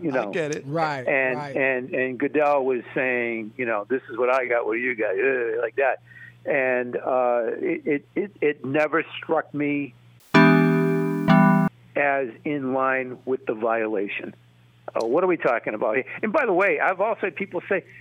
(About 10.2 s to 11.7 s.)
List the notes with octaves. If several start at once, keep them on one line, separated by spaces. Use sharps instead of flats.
E3 G#3 B3 D4 G4
E3 G3 B3